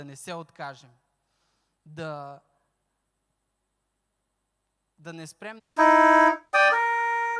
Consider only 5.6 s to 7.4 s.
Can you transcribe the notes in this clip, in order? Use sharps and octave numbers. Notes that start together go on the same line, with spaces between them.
D#4 E4
D5 G5 D#6
A#4